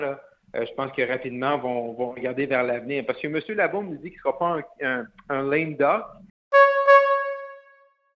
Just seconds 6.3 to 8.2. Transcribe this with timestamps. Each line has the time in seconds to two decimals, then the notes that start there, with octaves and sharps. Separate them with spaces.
6.54 C#5
6.88 C#5